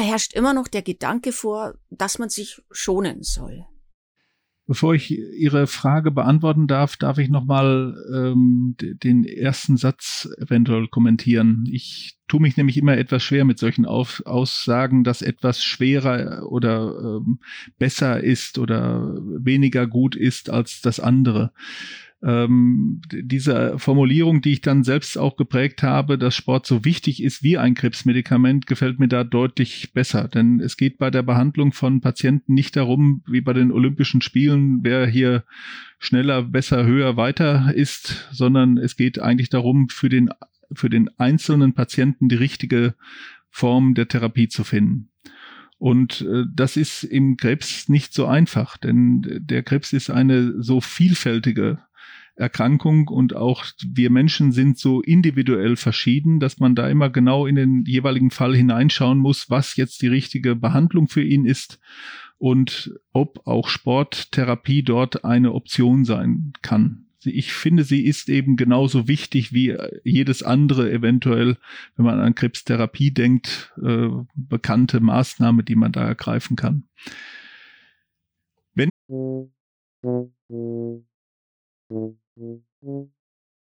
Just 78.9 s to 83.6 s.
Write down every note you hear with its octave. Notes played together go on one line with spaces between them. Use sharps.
C3
B2
A#2
A2
A#2
C#3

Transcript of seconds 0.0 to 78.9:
herrscht immer noch der Gedanke vor, dass man sich schonen soll? Bevor ich Ihre Frage beantworten darf, darf ich nochmal ähm, den ersten Satz eventuell kommentieren. Ich tue mich nämlich immer etwas schwer mit solchen Auf Aussagen, dass etwas schwerer oder ähm, besser ist oder weniger gut ist als das andere ähm, diese Formulierung, die ich dann selbst auch geprägt habe, dass Sport so wichtig ist wie ein Krebsmedikament, gefällt mir da deutlich besser. Denn es geht bei der Behandlung von Patienten nicht darum, wie bei den Olympischen Spielen, wer hier schneller, besser, höher, weiter ist, sondern es geht eigentlich darum, für den, für den einzelnen Patienten die richtige Form der Therapie zu finden. Und äh, das ist im Krebs nicht so einfach, denn der Krebs ist eine so vielfältige Erkrankung und auch wir Menschen sind so individuell verschieden, dass man da immer genau in den jeweiligen Fall hineinschauen muss, was jetzt die richtige Behandlung für ihn ist. und ob auch Sporttherapie dort eine Option sein kann. Ich finde, sie ist eben genauso wichtig wie jedes andere eventuell, wenn man an Krebstherapie denkt, äh, bekannte Maßnahme, die man da ergreifen kann. Wenn